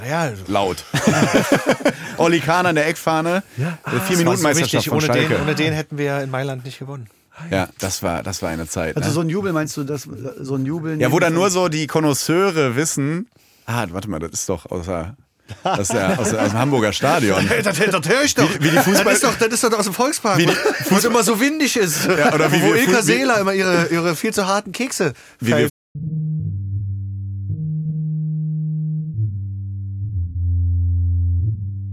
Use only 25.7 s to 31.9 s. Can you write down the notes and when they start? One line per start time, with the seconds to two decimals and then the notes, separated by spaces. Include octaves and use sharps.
25.95 D3
26.03 D#3
26.39 G2
26.76 G2
27.49 D#3
27.85 D#3
29.14 A2
29.23 G2
30.05 G2
30.13 F2
30.31 F2
31.40 A2
31.51 G2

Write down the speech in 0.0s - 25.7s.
Ja, laut. Olli Kahn an der Eckfahne. Ja. Ah, Vier Minuten Meisterschaft von ohne Schalke. Den, ohne den hätten wir in Mailand nicht gewonnen. Ja, das war, das war eine Zeit. Also ne? so ein Jubel meinst du, das, so ein Jubel? Ja, wo dann nur so die Konnoisseure wissen, ah, warte mal, das ist doch außer aus, der, aus, aus dem Hamburger Stadion. das, das, das höre ich doch. Wie, wie die Fußball das, ist doch. das ist doch aus dem Volkspark, wie wo es immer so windig ist. Ja, oder wie wo Ilka Seeler immer ihre, ihre viel zu harten Kekse Wie wir